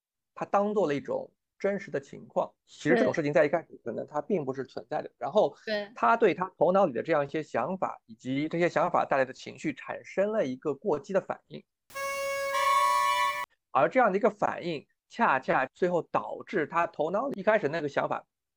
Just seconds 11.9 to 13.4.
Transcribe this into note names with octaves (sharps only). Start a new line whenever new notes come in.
C#5
D5 B5 C#6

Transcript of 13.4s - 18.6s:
而这样的一个反应，恰恰最后导致他头脑里一开始那个想法，